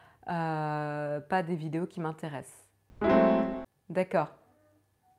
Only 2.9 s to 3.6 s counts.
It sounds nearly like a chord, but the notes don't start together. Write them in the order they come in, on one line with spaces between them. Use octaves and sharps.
G#3 E4 F#3 C4 A3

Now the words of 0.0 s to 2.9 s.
pas des vidéos qui m'intéressent.